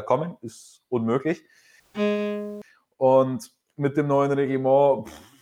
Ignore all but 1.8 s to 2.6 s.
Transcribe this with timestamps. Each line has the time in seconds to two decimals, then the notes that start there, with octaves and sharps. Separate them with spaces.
1.96 G#3